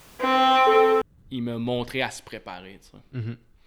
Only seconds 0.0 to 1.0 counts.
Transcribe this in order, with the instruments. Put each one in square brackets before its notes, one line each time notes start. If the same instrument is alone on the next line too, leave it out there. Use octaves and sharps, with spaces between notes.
[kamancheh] C4
[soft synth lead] A4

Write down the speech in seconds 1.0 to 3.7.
il m'a montré à se préparer. tu. Mhm.